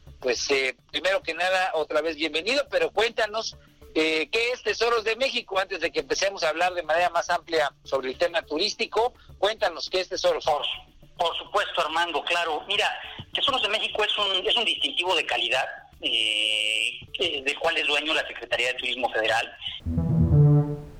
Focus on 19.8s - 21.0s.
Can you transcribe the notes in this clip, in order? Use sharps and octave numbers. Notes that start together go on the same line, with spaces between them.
E2
E3
A#2
E2
D3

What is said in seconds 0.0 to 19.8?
pues eh, primero que nada, otra vez bienvenido, pero cuéntanos eh, qué es Tesoros de México antes de que empecemos a hablar de manera más amplia sobre el tema turístico. Cuéntanos qué es Tesoros. Por, por supuesto, Armando, claro. Mira, Tesoros de México es un, es un distintivo de calidad eh, del cual es dueño la Secretaría de Turismo Federal